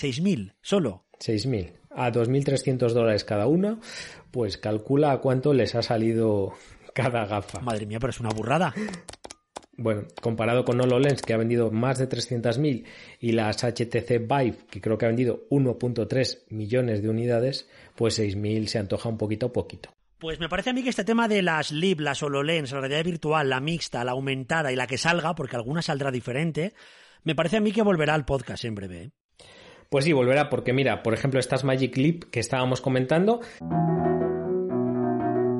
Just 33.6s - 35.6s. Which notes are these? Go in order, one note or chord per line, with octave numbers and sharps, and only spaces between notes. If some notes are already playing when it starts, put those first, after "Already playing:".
Already playing: E2
E3 D#4 F4
E4 F#4
E2 F4
E4 F#4
B3 E4 F#4
F#3
B2 E4
E4
B2
D#4 F4
B2 D#4 F4
E4 F#4
B2